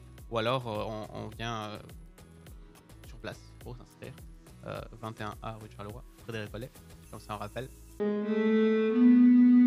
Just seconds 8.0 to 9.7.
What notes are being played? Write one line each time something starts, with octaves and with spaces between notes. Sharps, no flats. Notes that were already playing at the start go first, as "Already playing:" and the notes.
Already playing: G#3
A3
B3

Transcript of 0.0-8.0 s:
Ou alors on, on vient sur place pour s'inscrire. Euh, 21A rue de Charleroi, Frédéric Collet, comme ça on rappelle.